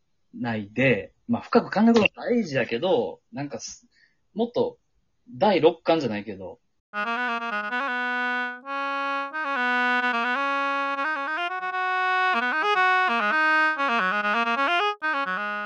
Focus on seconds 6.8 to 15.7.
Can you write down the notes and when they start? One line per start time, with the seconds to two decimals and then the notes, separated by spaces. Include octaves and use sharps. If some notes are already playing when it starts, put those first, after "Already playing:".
6.95 G#3
7.05 A#3
7.17 B3
7.28 A#3
7.40 A#3
7.51 G#3
7.62 G#3
7.71 B3
7.80 C#4
7.88 B3
8.65 C#4
9.33 D#4
9.44 C#4
9.56 B3
10.01 B3
10.13 A#3
10.24 B3
10.36 C#4
10.97 C#4
11.04 D#4
11.16 C#4
11.27 D#4
11.38 F4
11.49 F#4
11.61 F#4
11.72 F#4
12.34 A#3
12.41 B3
12.52 D#4
12.63 G#4
12.75 F#4
13.09 A#3
13.20 G#3
13.32 D#4
13.78 C#4
13.89 A#3
14.00 F#3
14.12 G#3
14.23 G#3
14.34 A#3
14.45 A#3
14.57 C#4
14.68 F4
14.80 G#4
15.03 D#4
15.14 C#4
15.26 F#3
15.37 G#3